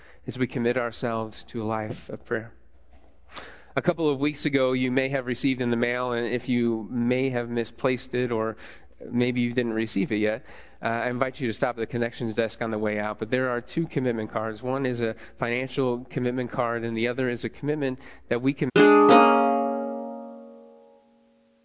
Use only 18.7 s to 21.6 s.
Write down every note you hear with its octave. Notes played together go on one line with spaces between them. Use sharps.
G#3 D4 G#4
A#3 C#4 D#5